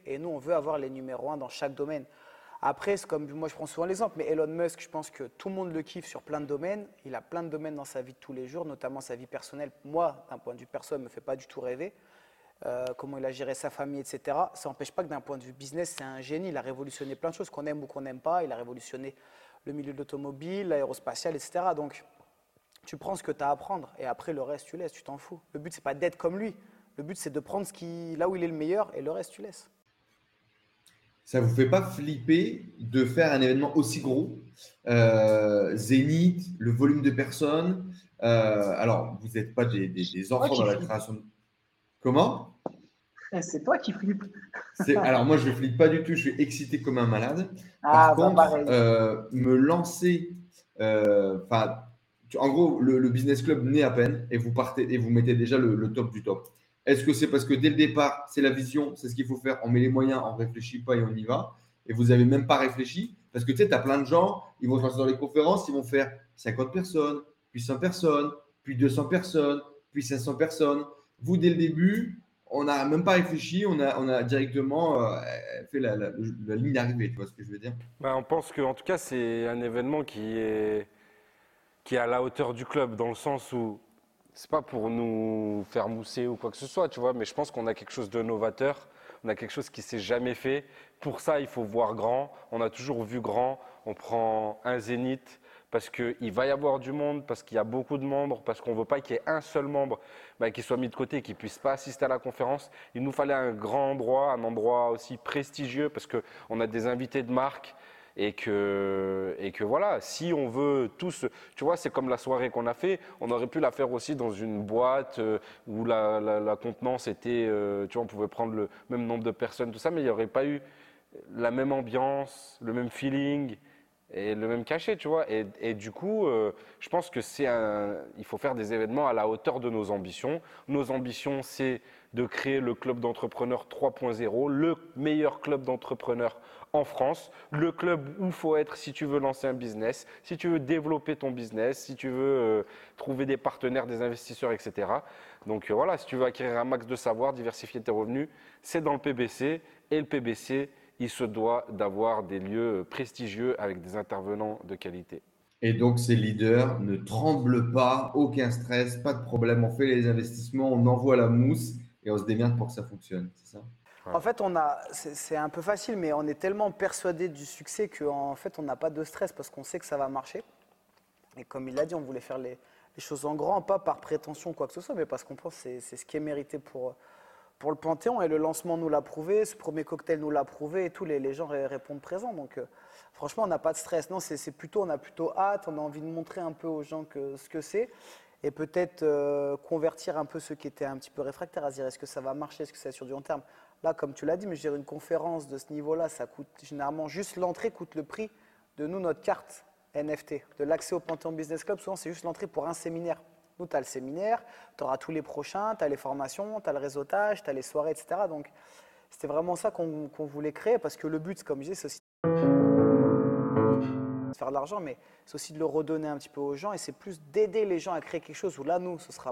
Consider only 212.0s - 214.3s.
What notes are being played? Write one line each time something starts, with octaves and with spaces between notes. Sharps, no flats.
E3
C#3
A2
A2
C3
A2
A2
C3